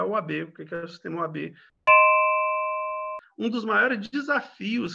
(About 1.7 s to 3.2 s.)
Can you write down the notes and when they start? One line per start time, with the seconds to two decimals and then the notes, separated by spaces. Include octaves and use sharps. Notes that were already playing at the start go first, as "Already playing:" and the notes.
1.87 D#5 C6 D7 E7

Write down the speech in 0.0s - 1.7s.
OAB, o que, é o sistema OAB.